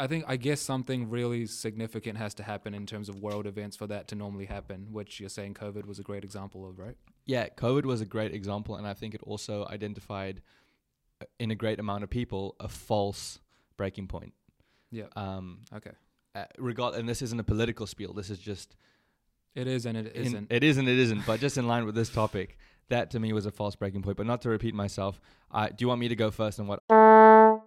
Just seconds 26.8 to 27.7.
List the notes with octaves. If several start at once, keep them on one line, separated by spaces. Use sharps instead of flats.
A3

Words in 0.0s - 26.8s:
I think I guess something really significant has to happen in terms of world events for that to normally happen, which you're saying COVID was a great example of, right? Yeah, COVID was a great example and I think it also identified uh, in a great amount of people a false breaking point. Yeah. Um Okay. uh, regard and this isn't a political spiel. This is just It is and it in- isn't. it is and it isn't, but just in line with this topic, that to me was a false breaking point. But not to repeat myself, uh, do you want me to go first on what